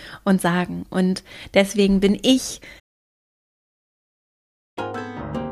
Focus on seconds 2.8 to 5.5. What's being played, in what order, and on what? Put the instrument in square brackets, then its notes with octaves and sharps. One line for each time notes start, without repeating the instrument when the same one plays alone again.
[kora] G#2 C4 [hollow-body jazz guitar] F4 G#5 [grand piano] A#4 F#5 A#5
[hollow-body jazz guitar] B3 A4 [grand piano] E6 G6 G#6
[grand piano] G#1 D2 [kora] D#4
[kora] C3 C4 G4 [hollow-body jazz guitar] A#3